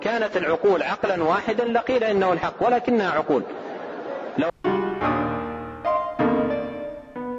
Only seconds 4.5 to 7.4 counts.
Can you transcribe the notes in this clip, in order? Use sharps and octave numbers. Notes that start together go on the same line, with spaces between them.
G3 G#3 F4 F#4
D#2 A#2 D4 D#6
D#5 F5 C6
F2 B2 D3 D#3 A3 A#3
D5
B3